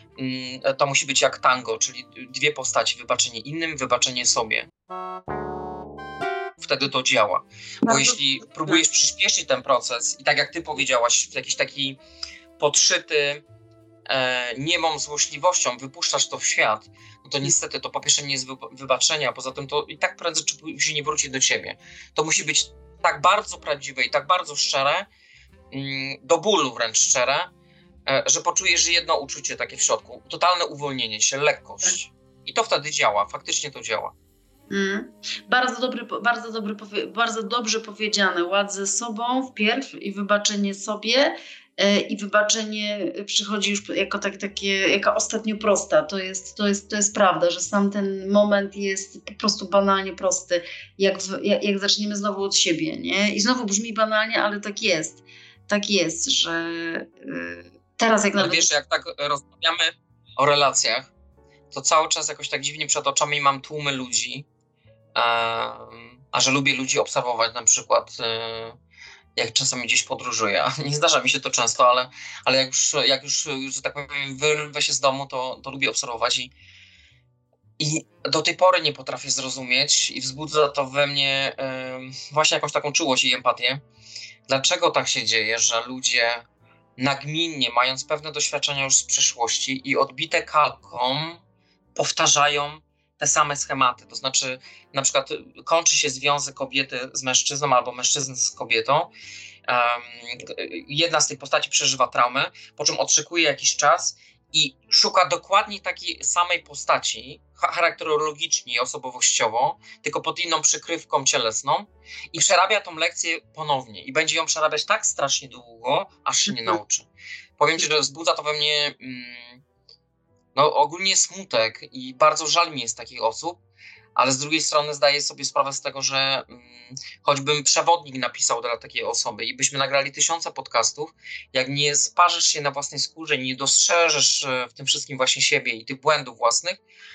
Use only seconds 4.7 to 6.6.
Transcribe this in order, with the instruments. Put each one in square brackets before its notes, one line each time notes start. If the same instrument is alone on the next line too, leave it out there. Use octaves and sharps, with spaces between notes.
[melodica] F#3 C#5 E5
[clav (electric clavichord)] D2 G#3 [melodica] F#3
[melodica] G5 C6
[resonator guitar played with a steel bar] F#4 G4 F5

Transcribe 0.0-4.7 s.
mm, to musi być jak tango, czyli dwie postaci, wybaczenie innym, wybaczenie sobie.